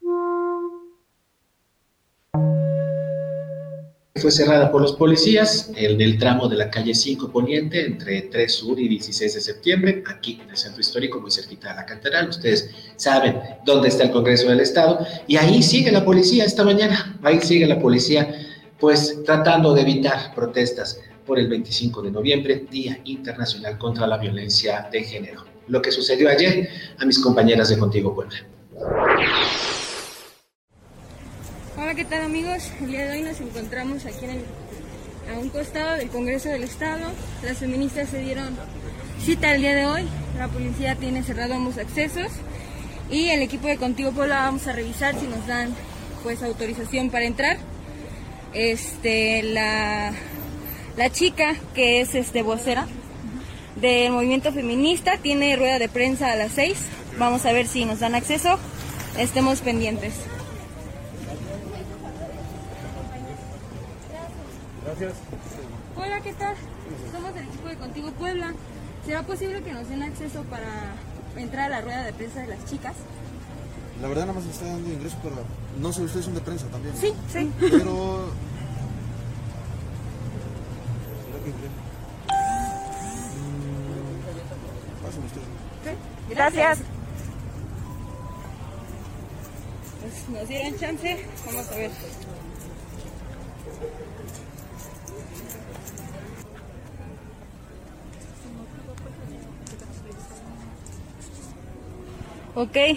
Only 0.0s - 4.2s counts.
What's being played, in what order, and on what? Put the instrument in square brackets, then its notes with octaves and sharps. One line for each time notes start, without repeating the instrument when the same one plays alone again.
[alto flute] F4
[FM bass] D#3 [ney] C#5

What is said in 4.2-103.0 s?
fue cerrada por los policías, el tramo de la calle 5 Poniente, entre 3 Sur y 16 de septiembre, aquí en el centro histórico, muy cerquita de la catedral. Ustedes saben dónde está el Congreso del Estado, y ahí sigue la policía esta mañana, ahí sigue la policía, pues tratando de evitar protestas por el 25 de noviembre, Día Internacional contra la Violencia de Género. Lo que sucedió ayer a mis compañeras de Contigo Puebla. Hola, ¿qué tal amigos? El día de hoy nos encontramos aquí en a un costado del Congreso del Estado. Las feministas se dieron cita el día de hoy. La policía tiene cerrado ambos accesos y el equipo de Contigo Puebla vamos a revisar si nos dan pues autorización para entrar. Este, la la chica que es este vocera del movimiento feminista. Tiene rueda de prensa a las 6. Vamos a ver si nos dan acceso. Estemos pendientes. Gracias. Hola, ¿qué tal? Somos del equipo de Contigo Puebla. ¿Será posible que nos den acceso para entrar a la rueda de prensa de las chicas? La verdad nada más está dando ingreso, pero no sé, ustedes son de prensa también. Sí, sí. Pero... Gracias. Pues nos dieron chance. Vamos a ver. Ok,